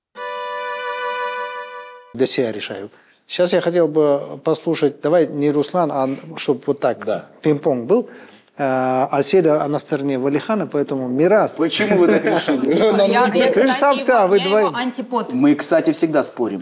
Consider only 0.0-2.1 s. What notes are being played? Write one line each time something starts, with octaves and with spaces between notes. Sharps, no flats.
B4 D5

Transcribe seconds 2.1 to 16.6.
для себя решаю. Сейчас я хотел бы послушать, давай не Руслан, а чтобы вот так Да. пинг-понг был. Э, Аселя, она на стороне Валихана, поэтому Мирас. Почему вы так решили? Ты же сам сказал, вы двоим. антипод. Мы, кстати, всегда спорим.